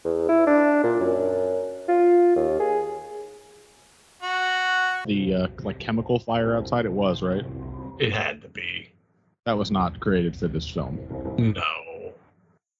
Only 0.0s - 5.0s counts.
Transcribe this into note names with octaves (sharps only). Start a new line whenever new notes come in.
E2
E4
D4
A#2
F#2
F4
D#2
G#4
F#4